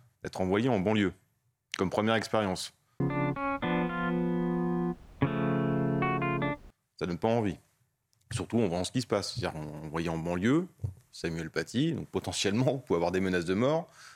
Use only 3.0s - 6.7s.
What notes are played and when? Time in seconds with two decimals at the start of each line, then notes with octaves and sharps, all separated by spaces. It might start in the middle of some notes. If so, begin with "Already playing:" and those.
Already playing: C#3 F3 B3
3.10 D4
3.36 C#4
3.62 F3 B3 D4
3.89 F4
5.22 C#3 F3 A3
6.02 F#4
6.22 F4
6.42 D4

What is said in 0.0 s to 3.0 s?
d'être envoyé en banlieue, comme première expérience.